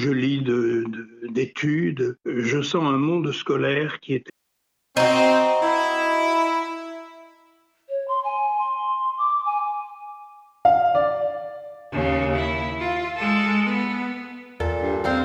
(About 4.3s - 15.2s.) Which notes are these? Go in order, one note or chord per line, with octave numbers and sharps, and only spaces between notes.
C4 D#4 F#4
E4
C#5
C6
G#5
C6
D6
G#5
F5
D5
D#2 C#3
E4
F4
G#3 A4
B3
E2 A#2 A4 A5
G2
G3 C4 F5 C6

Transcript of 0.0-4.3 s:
je lis d'études, je sens un monde scolaire qui est